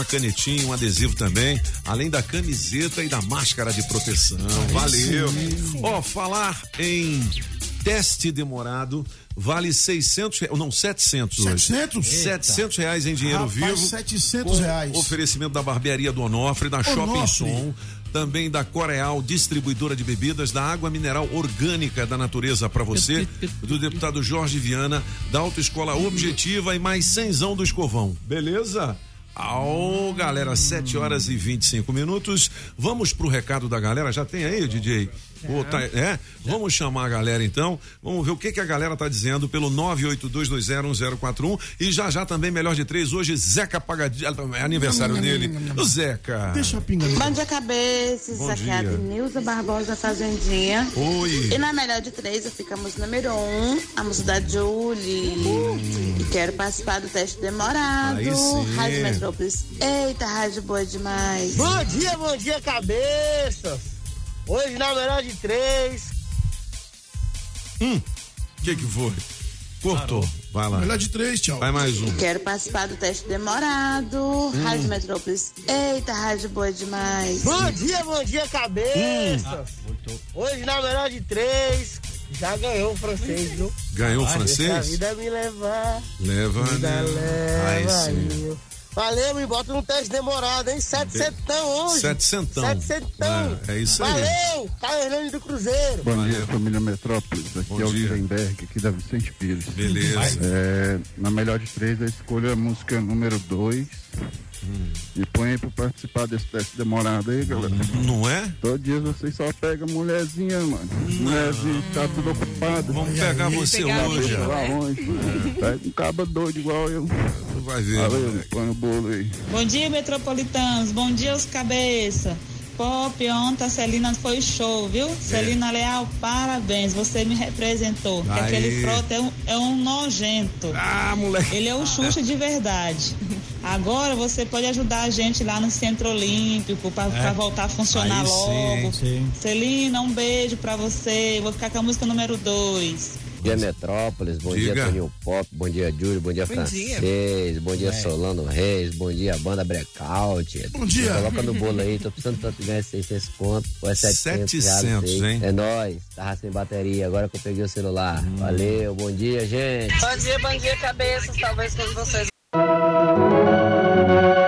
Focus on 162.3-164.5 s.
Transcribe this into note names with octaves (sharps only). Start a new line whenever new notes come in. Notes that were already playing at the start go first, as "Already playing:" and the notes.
E3 B4 E5
E3
E3
E3
G#2 F#4 B4
E3 G#4 C#5
E3 C#5 F#5
G#2
F#3
F#2
F#3 C#5 F#5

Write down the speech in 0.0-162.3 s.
canetinha, um adesivo também, além da camiseta e da máscara de proteção. Valeu. Ó, falar em teste demorado vale 600 reais, não, 700 hoje. 700? 700 reais em dinheiro Rapaz, vivo. 700 com reais. Oferecimento da barbearia do Onofre, da Shopping Onofre. Som, também da Coreal, distribuidora de bebidas, da água mineral orgânica da natureza para você, do deputado Jorge Viana, da Autoescola Objetiva e mais cenzão do Escovão. Beleza? Ao, galera, 7 horas e 25 minutos. Vamos pro recado da galera. Já tem aí, DJ? Ô, tá- é? Vamos chamar a galera então. Vamos ver o que, que a galera tá dizendo pelo 982201041 e já já também melhor de três. Hoje, Zeca Pagadinho. É aniversário dele. O Zeca. Deixa a pinga. Bom dia, cabeças. Bom Aqui é a dia. Denilza Barbosa Fazendinha. Oi. E na melhor de três, ficamos número um, a música da Julie. E quero participar do teste demorado. Aí sim. Rádio Metrópolis. Eita, rádio boa demais. Bom dia, bom dia, cabeça. Hoje na melhor de três. Hum, o que que foi? Cortou. Vai lá. Melhor de três, tchau. Vai mais um. Quero participar do teste demorado. Rádio Metrópolis. Eita, rádio boa demais. Bom dia, bom dia, cabeça. Hoje na melhor de três. Já ganhou o francês, viu? Ganhou o Deixa a francês? vida me levar. Leva, Vida né? leva. Aí sim. eu. Valeu, me bota num teste demorado, hein? Setecentão hoje. Setecentão. Setecentão. É, é isso aí. Valeu, tá Hernani do Cruzeiro. Bom dia, família Metrópolis. Aqui é o Lirenberg, aqui da Vicente Pires. Beleza. É, na melhor de três, eu escolho a música número dois. E põe aí pra participar desse teste demorado aí, galera. Não é? Todo dia vocês só pegam mulherzinha, mano. Mulherzinha tá tudo ocupado. Vamos pegar você Pegar hoje. Lá É. longe. Pega um caba doido igual eu. Tu vai ver. Valeu, põe o bolo aí. Bom dia, metropolitanos. Bom dia, os cabeça. Pop, ontem a Celina foi show, viu? Celina Leal, parabéns, você me representou. Aê. aquele frota é um, é um nojento. Ah, moleque. Ele é o Xuxa de verdade. Agora você pode ajudar a gente lá no Centro Olímpico para É. voltar a funcionar Aí sim, logo. sim. Celina, um beijo pra você. Vou ficar com a música número 2. Bom dia, Metrópolis. Bom Diga. dia, Toninho Pop. Bom dia, Júlio. Bom dia, Bom Francês. Bom dia, É. Solano Reis. Bom dia, Banda Breakout. Bom dia. Coloca no bolo aí. Tô precisando tanto ganhar 600 conto. Ou é 700, já não 700, sei. hein? É nóis. Tava sem bateria. Agora que eu peguei o celular. Valeu. Bom dia, gente. Bom dia, bom dia, cabeças. Talvez quando vocês